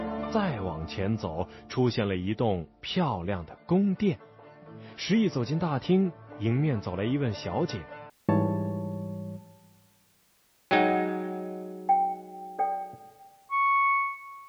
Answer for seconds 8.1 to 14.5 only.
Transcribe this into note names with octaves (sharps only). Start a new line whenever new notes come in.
G#2 E3 G3 C#5 A5
F#3 G#3 D#4 F#5 G5
G5
A4 D5 G5
C#6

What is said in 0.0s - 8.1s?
再往前走，出现了一栋漂亮的宫殿。石毅走进大厅，迎面走来一位小姐。